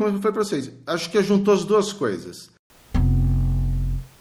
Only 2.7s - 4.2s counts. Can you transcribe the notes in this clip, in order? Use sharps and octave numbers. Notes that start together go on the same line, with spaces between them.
F1 B3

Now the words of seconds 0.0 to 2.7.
Como eu falei pra vocês, acho que juntou as duas coisas.